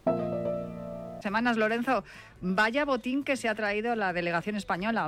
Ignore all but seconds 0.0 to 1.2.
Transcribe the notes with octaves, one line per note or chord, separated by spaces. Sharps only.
A#2 F3 E5
D#5
D5
D5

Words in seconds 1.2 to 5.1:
semanas. Lorenzo, vaya botín que se ha traído la delegación española.